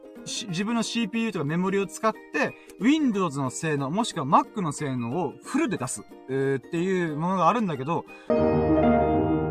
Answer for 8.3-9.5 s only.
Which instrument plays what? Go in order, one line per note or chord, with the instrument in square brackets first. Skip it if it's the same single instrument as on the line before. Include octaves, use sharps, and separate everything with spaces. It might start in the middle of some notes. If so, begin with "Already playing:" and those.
Already playing: [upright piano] A#3 D#5
D#2
D#2
D#3
D#5
A#3 F5
D#2
D#2
D#3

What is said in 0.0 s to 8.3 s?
自分の CPU とかメモリを使って、Windows の性能、もしくは Mac の性能をフルで出す、えー、っていうものがあるんだけど、